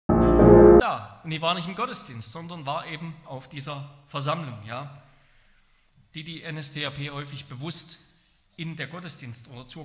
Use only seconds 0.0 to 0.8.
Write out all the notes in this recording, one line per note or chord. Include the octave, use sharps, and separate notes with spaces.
A#1
A#2 F3 G#3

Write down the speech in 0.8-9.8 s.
da und die war nicht im Gottesdienst, sondern war eben auf dieser Versammlung, ja, die die NSDAP häufig bewusst in der Gottesdienst oder zur